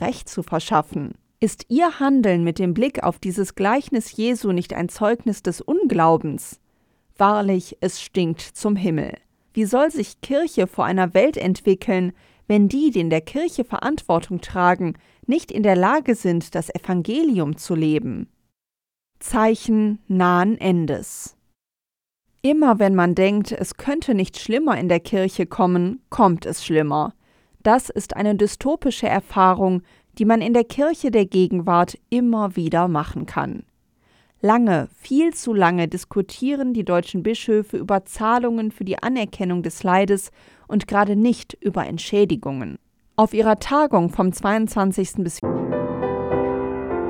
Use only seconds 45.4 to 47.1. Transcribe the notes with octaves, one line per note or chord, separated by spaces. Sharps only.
E1 E2 C3 F3 A4 C5
B4 D5
G4 B4
C2 C3 G3 G4 B4
F4 A4